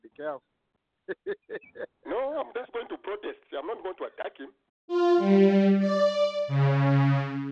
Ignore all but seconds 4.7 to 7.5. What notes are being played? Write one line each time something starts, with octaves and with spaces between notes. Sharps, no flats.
F4
G3
D5
C#3